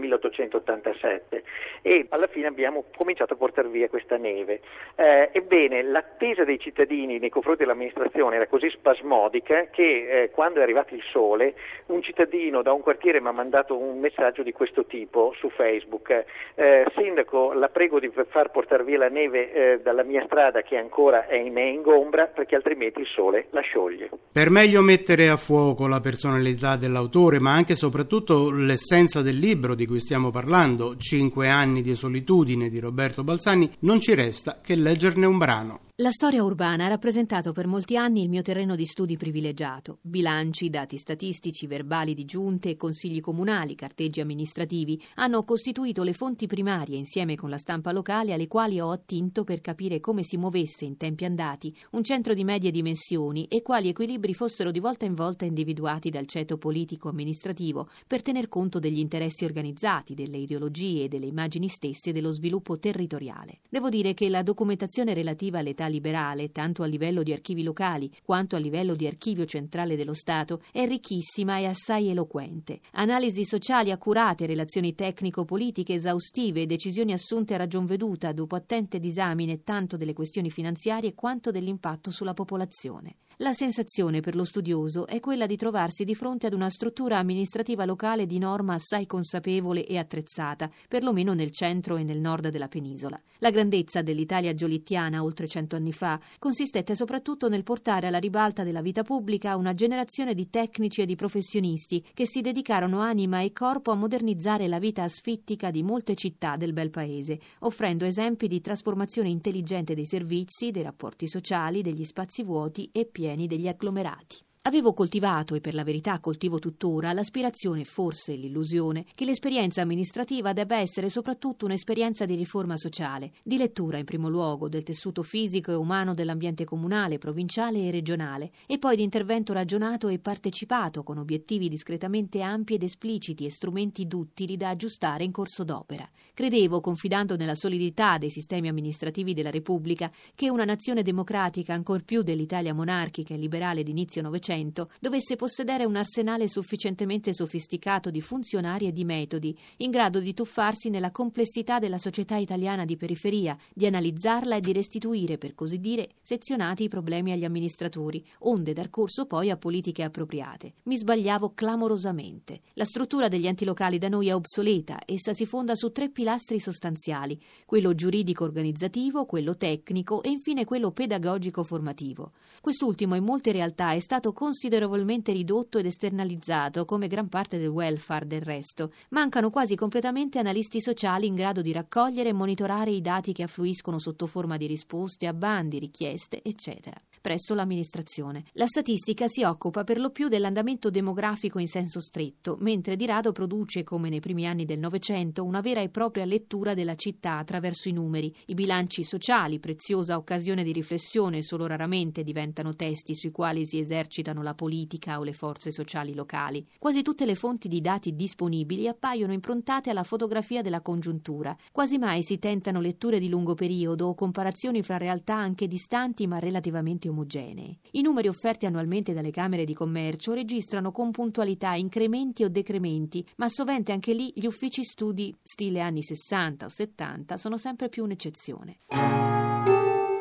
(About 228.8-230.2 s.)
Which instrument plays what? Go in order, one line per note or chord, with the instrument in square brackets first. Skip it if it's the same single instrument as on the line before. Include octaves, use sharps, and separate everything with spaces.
[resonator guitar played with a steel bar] A#2 C#3 G#5 [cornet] G#4
[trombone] G4 [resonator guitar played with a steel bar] A4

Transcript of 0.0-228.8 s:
1887 e alla fine abbiamo cominciato a portare via questa neve. Eh, ebbene, l'attesa dei cittadini nei confronti dell'amministrazione era così spasmodica che eh, quando è arrivato il sole un cittadino da un quartiere mi ha mandato un messaggio di questo tipo su Facebook. Eh, sindaco, la prego di far portare via la neve eh, dalla mia strada che ancora è in, è ingombra perché altrimenti il sole la scioglie. Per meglio mettere a fuoco la personalità dell'autore, ma anche e soprattutto l'essenza del libro di cui stiamo parlando, Cinque anni di solitudine di Roberto Roberto Balzani, non ci resta che leggerne un brano. La storia urbana ha rappresentato per molti anni il mio terreno di studi privilegiato. Bilanci, dati statistici, verbali di giunte, consigli comunali, carteggi amministrativi hanno costituito le fonti primarie insieme con la stampa locale alle quali ho attinto per capire come si muovesse in tempi andati un centro di medie dimensioni e quali equilibri fossero di volta in volta individuati dal ceto politico-amministrativo per tener conto degli interessi organizzati, delle ideologie e delle immagini stesse dello sviluppo territoriale. Devo dire che la documentazione relativa all'età liberale, tanto a livello di archivi locali quanto a livello di archivio centrale dello Stato, è ricchissima e assai eloquente. Analisi sociali accurate, relazioni tecnico-politiche esaustive e decisioni assunte a ragion veduta dopo attente disamine tanto delle questioni finanziarie quanto dell'impatto sulla popolazione. La sensazione per lo studioso è quella di trovarsi di fronte ad una struttura amministrativa locale di norma assai consapevole e attrezzata, perlomeno nel centro e nel nord della penisola. La grandezza dell'Italia giolittiana oltre cento anni fa consistette soprattutto nel portare alla ribalta della vita pubblica una generazione di tecnici e di professionisti che si dedicarono anima e corpo a modernizzare la vita asfittica di molte città del bel paese, offrendo esempi di trasformazione intelligente dei servizi, dei rapporti sociali, degli spazi vuoti e pieni pieni degli agglomerati. Avevo coltivato, e per la verità coltivo tuttora, l'aspirazione, forse l'illusione, che l'esperienza amministrativa debba essere soprattutto un'esperienza di riforma sociale, di lettura in primo luogo del tessuto fisico e umano dell'ambiente comunale, provinciale e regionale, e poi di intervento ragionato e partecipato con obiettivi discretamente ampi ed espliciti e strumenti duttili da aggiustare in corso d'opera. Credevo, confidando nella solidità dei sistemi amministrativi della Repubblica, che una nazione democratica, ancor più dell'Italia monarchica e liberale d'inizio Novecento, Novecento dovesse possedere un arsenale sufficientemente sofisticato di funzionari e di metodi, in grado di tuffarsi nella complessità della società italiana di periferia, di analizzarla e di restituire, per così dire, sezionati i problemi agli amministratori, onde dar corso poi a politiche appropriate. Mi sbagliavo clamorosamente. La struttura degli enti locali da noi è obsoleta, essa si fonda su tre pilastri sostanziali, quello giuridico-organizzativo, quello tecnico e infine quello pedagogico-formativo. Quest'ultimo in molte realtà è stato considerevolmente ridotto ed esternalizzato, come gran parte del welfare del resto. Mancano quasi completamente analisti sociali in grado di raccogliere e monitorare i dati che affluiscono sotto forma di risposte a bandi, richieste, eccetera. Presso l'amministrazione. La statistica si occupa per lo più dell'andamento demografico in senso stretto, mentre di rado produce, come nei primi anni del Novecento, una vera e propria lettura della città attraverso i numeri. I bilanci sociali, preziosa occasione di riflessione, solo raramente diventano testi sui quali si esercitano la politica o le forze sociali locali. Quasi tutte le fonti di dati disponibili appaiono improntate alla fotografia della congiuntura. Quasi mai si tentano letture di lungo periodo o comparazioni fra realtà anche distanti ma relativamente omogenee. I numeri offerti annualmente dalle Camere di Commercio registrano con puntualità incrementi o decrementi, ma sovente anche lì gli uffici studi stile anni 60 o 70 sono sempre più un'eccezione.